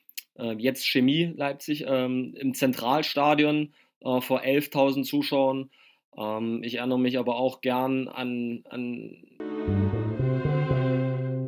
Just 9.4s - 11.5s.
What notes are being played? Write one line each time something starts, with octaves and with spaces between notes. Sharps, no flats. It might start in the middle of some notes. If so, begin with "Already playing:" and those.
Already playing: D3 A3 D#4 F#4
G2
A2
C3 C4 F#4 C5
D3
C3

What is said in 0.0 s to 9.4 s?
äh, jetzt Chemie Leipzig ähm, im Zentralstadion äh, vor 11.000 Zuschauern. Ähm, ich erinnere mich aber auch gern an, an